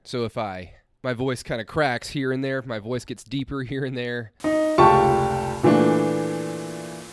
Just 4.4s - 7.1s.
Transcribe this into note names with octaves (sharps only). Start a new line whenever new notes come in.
D#4
F1 C#2 F4 G4 A5 C#6
A#2 E3 A3 D4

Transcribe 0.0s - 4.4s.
So if I my voice kind of cracks here and there. My voice gets deeper here and there.